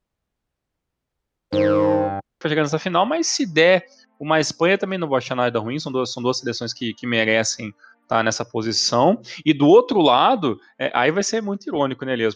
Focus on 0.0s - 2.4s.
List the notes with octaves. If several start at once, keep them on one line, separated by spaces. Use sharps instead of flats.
G2 D#3 C5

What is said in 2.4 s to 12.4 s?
para chegar nessa final, mas se der uma Espanha também não vou achar nada ruim, são duas, são duas seleções que, que merecem estar tá nessa posição. E do outro lado, é, aí vai ser muito irônico, né, Elias?